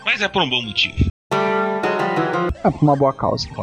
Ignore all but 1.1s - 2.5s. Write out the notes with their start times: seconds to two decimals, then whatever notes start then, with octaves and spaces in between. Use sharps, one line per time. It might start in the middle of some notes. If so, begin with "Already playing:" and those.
1.31 G3 A3
1.83 F#3 G#3
1.99 F3 G3
2.16 E3 F#3
2.33 F3